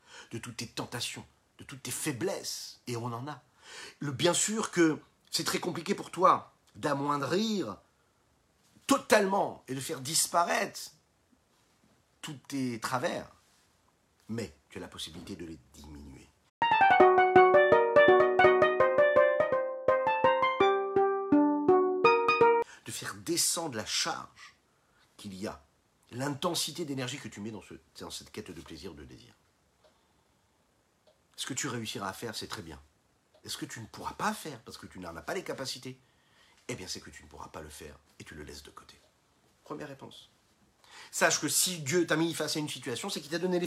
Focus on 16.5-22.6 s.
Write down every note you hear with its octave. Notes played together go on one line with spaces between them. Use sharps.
A#5
A5
G5
F#5
F#4 D#5
F#5
F#4 F#5
D5
A#4 D#5
D5
F#4
D#5
F#5
F#4 D#5
D#5
C5 D#5
D5
C5 D5
D#5
C5
C5 D#5
A5
C5 A#5
C6
G4 D6
G4
D4
F#4
A#4 D#6
D#6
A#4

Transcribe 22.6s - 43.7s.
de faire descendre la charge qu'il y a, l'intensité d'énergie que tu mets dans, dans cette quête de plaisir, de désir. Ce que tu réussiras à faire, c'est très bien. Est-ce que tu ne pourras pas faire parce que tu n'en as pas les capacités Eh bien, c'est que tu ne pourras pas le faire et tu le laisses de côté. Première réponse. Sache que si Dieu t'a mis face à une situation, c'est qu'il t'a donné les